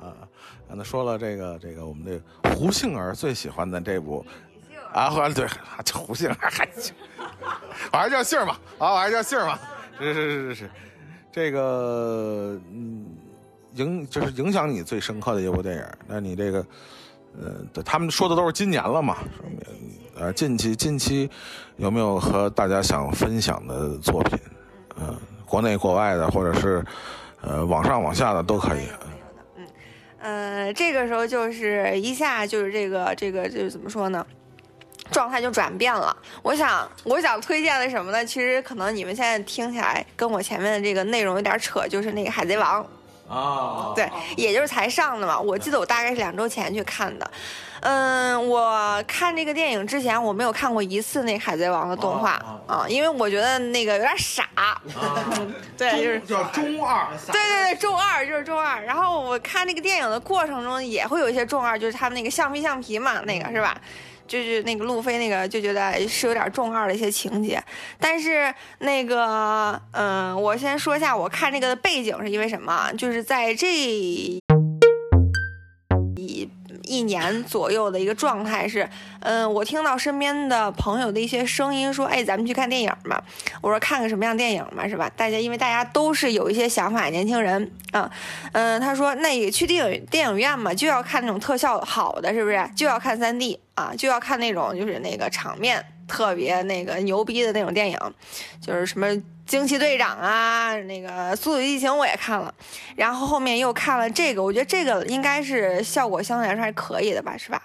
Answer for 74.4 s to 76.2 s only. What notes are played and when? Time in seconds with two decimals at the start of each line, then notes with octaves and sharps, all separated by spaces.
74.50 D#3
74.82 A#4
75.12 F2
75.35 G6
75.91 F#2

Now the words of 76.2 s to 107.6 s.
一年左右的一个状态是，嗯，我听到身边的朋友的一些声音说，哎，咱们去看电影嘛。我说看个什么样电影嘛，是吧？大家因为大家都是有一些想法，年轻人啊，嗯，他说那也去电影电影院嘛，就要看那种特效好的，是不是？就要看三 D 啊，就要看那种就是那个场面 特别那个牛逼的那种电影，就是什么。惊奇队长啊，那个速度与激情我也看了，然后后面又看了这个，我觉得这个应该是效果相对来说还可以的吧，是吧？